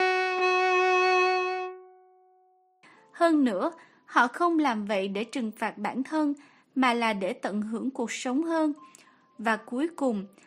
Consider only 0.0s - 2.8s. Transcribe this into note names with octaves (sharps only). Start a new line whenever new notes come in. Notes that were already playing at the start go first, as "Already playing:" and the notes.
Already playing: F#4
F#4